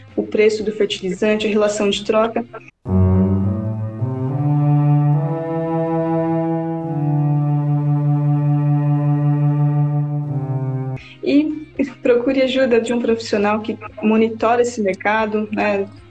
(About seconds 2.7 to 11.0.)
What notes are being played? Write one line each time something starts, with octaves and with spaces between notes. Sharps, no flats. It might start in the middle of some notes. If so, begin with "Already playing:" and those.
F#2
G2
A2
A2
C3
D3
E3
D3
C3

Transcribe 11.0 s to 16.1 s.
e procure ajuda de um profissional que monitora esse mercado, né?